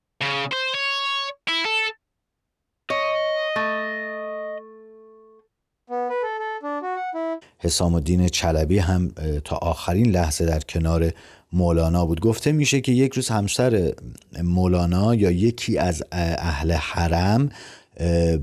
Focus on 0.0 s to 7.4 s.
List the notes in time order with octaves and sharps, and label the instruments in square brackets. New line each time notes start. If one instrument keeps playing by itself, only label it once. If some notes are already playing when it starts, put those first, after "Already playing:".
[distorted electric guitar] C#3
C5
C#5
E4
A4
[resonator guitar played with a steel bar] C#5 [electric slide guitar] D#5
[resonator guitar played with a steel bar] A3
[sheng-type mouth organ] B3
B4
A4
A4
D4
F#4
F#5
E4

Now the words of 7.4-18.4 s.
حسام الدین چلبی هم تا آخرین لحظه در کنار مولانا بود. گفته میشه که یک روز همسر مولانا یا یکی از اهل حرم